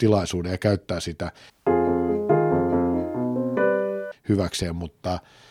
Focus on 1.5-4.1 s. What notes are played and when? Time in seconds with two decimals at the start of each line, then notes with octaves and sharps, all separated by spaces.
1.66 F2 F4 G#4
1.87 F2
2.09 G#3
2.29 D#3 F4 G#4
2.51 F2
2.72 F2
2.93 D#4
3.14 B2
3.36 C4
3.56 G3 B4 D5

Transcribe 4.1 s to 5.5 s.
hyväkseen, mutta,